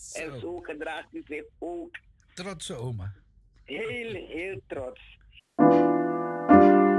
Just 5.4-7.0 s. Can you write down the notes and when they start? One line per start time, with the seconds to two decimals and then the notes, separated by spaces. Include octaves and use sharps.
5.59 E3 B3 D4 F4
6.49 G3 D4 F4